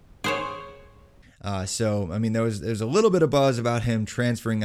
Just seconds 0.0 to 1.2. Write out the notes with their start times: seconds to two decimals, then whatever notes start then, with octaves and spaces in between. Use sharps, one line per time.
0.24 G#4 C5 C#5